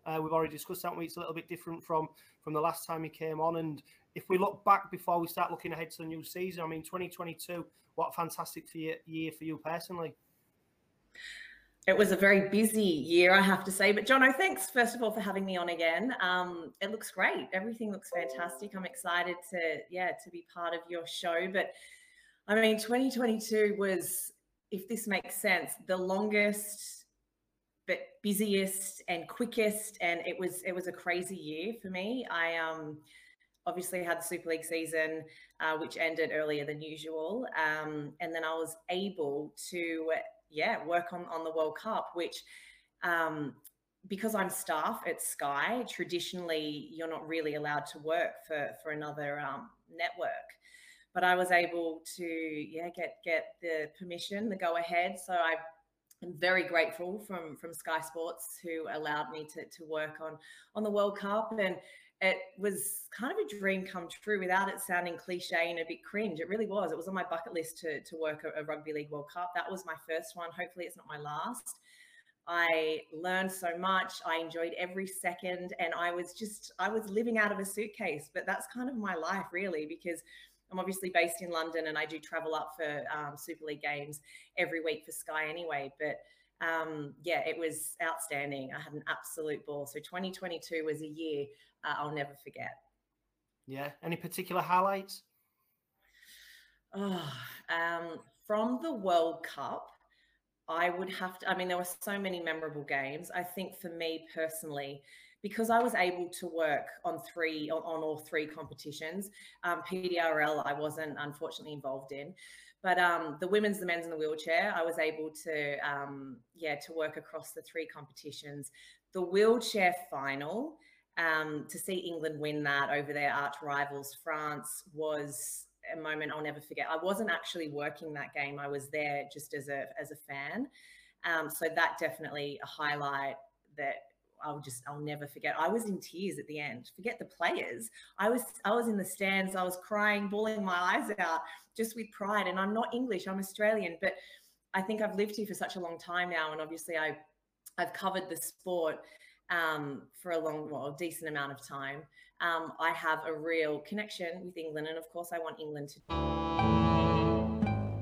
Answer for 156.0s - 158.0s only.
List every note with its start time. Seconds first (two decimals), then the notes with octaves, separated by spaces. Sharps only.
156.10 D2 E3
156.59 E2 A2 D#3 G5
157.62 G#1 G#3 G5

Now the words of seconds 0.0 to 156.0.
Uh, we've already discussed that. It's a little bit different from from the last time you came on. And if we look back before we start looking ahead to the new season, I mean, 2022, what a fantastic year for you personally. It was a very busy year, I have to say. But Jono, thanks first of all for having me on again. Um, it looks great. Everything looks fantastic. I'm excited to yeah to be part of your show. But I mean, 2022 was if this makes sense, the longest but busiest and quickest and it was it was a crazy year for me. I um obviously had the Super League season, uh, which ended earlier than usual, um, and then I was able to yeah work on on the World Cup, which. Um, because I'm staff at Sky, traditionally you're not really allowed to work for for another um, network but I was able to yeah get get the permission, the go ahead. So I am very grateful from from Sky Sports who allowed me to to work on on the World Cup and it was kind of a dream come true without it sounding cliche and a bit cringe. It really was. It was on my bucket list to, to work a, a Rugby League World Cup. That was my first one. Hopefully, it's not my last. I learned so much. I enjoyed every second. And I was just, I was living out of a suitcase. But that's kind of my life, really, because I'm obviously based in London and I do travel up for um, Super League games every week for Sky anyway. But um, yeah, it was outstanding. I had an absolute ball. So 2022 was a year uh, I'll never forget. Yeah. Any particular highlights? Oh, um, from the World Cup, I would have to, I mean, there were so many memorable games. I think for me personally, because I was able to work on three on, on all three competitions. Um, PDRL I wasn't unfortunately involved in, but um, the women's, the men's, and the wheelchair I was able to um, yeah to work across the three competitions. The wheelchair final um, to see England win that over their arch rivals France was a moment I'll never forget. I wasn't actually working that game; I was there just as a as a fan. Um, so that definitely a highlight that I'll just I'll never forget. I was in tears at the end. Forget the players. I was I was in the stands. I was crying, bawling my eyes out, just with pride. And I'm not English. I'm Australian, but I think I've lived here for such a long time now, and obviously I I've covered the sport um, for a long, well, decent amount of time. Um, I have a real connection with England, and of course, I want England to